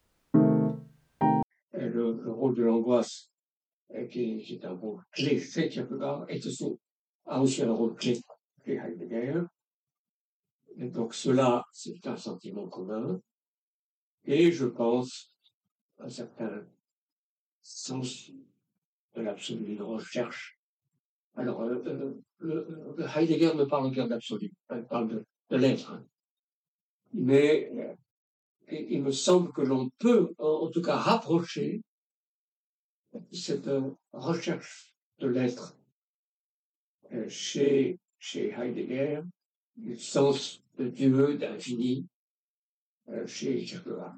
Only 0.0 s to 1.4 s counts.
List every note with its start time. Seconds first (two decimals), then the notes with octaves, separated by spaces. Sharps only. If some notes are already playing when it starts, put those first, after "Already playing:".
0.34 C3 D#3 A3
1.21 C3 D#3 A3 G5 A#5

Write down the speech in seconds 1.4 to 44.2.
Euh, le, le, rôle de l'angoisse qui, qui est un rôle clé chez Kierkegaard, et aussi, a aussi un rôle clé chez Heidegger. Donc cela, c'est un sentiment commun. Et je pense un certain sens de l'absolu de recherche. Alors, euh, euh le Heidegger ne parle guère d'absolu, il parle de, l'être. Mais euh, il me semble que l'on peut, en, tout cas, rapprocher cette recherche de l'être euh, chez, Heidegger, le sens de Dieu, d'infini, euh, chez Kierkegaard.